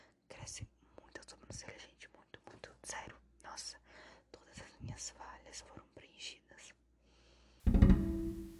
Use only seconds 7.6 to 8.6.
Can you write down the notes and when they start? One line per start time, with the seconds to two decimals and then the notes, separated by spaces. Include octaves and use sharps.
7.67 B3
7.74 C#4
7.82 F#3
7.89 E4